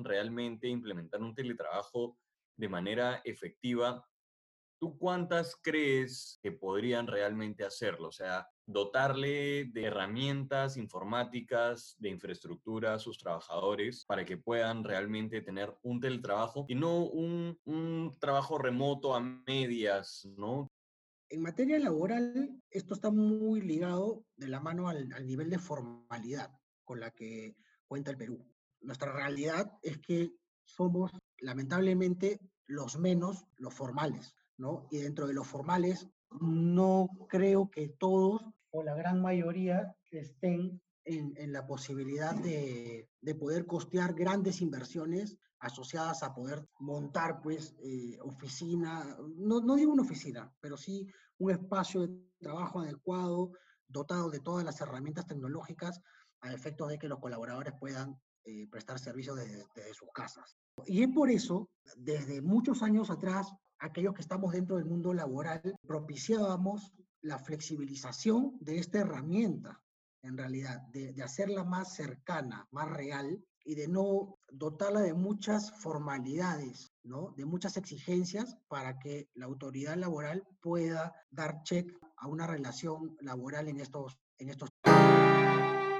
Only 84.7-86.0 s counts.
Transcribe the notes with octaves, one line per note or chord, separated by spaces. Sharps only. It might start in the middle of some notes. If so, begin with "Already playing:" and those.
C#3 E3 G3 D#4 G4 G#4 C5